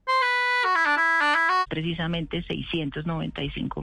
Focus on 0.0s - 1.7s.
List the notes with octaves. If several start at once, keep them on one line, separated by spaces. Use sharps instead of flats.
C5
B4
F#4
E4
D4
E4
D4
E4
F#4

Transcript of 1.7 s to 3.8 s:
precisamente 695